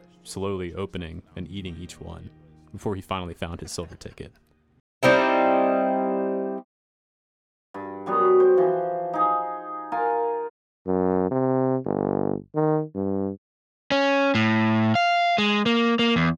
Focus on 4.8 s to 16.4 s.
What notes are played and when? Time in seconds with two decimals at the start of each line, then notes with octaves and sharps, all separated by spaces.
5.03 G3 C4 D#4 E4
7.74 G2
8.06 F#2 F#3 G3 B3
8.40 C5
8.57 E3 F3
9.13 D#4 G#4
9.92 F4 A#4 G#5
10.86 F#2
11.31 C3
11.85 G1
12.55 D#3
12.95 G2
13.91 C#4
14.35 A2
14.95 F5
15.38 G#3
15.66 A#3
15.99 A#3
16.16 E2